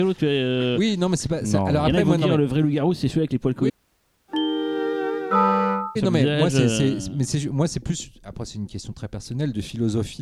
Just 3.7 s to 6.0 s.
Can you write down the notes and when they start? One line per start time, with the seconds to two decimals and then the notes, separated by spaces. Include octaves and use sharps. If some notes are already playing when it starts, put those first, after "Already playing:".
4.33 D#4 G4 A#4 G7
5.31 G3 B4 A5 D#6 E6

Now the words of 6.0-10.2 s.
Oui, sur non, le mais visage. moi, c'est, euh, moi, c'est plus. Après, c'est une question très personnelle de philosophie.